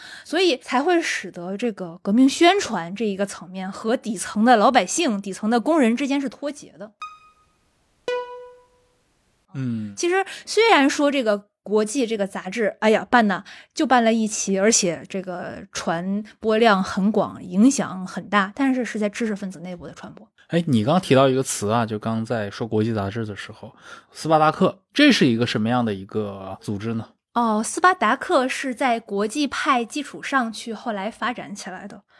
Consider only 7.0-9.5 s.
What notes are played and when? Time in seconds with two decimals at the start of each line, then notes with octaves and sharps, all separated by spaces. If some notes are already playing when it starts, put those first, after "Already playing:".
7.02 D#6
8.08 B4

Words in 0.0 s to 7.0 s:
所以才会使得这个革命宣传这一个层面和底层的老百姓、底层的工人之间是脱节的。